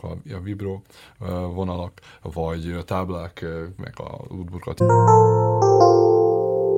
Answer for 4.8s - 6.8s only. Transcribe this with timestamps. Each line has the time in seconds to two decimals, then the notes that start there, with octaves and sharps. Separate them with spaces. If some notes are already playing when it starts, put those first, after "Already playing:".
Already playing: A2 F3 F4 C5
4.89 A#4
5.07 A4
5.62 G4
5.80 F4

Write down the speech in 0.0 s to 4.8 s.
a, a vibro vonalak, vagy a táblák, meg a útburkat